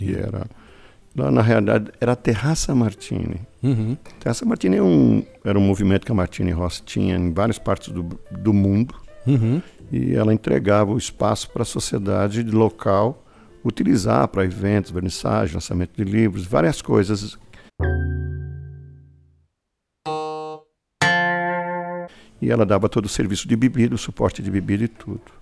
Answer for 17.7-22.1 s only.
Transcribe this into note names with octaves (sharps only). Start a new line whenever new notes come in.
E2 C#3 F#4 G6
D#3
F3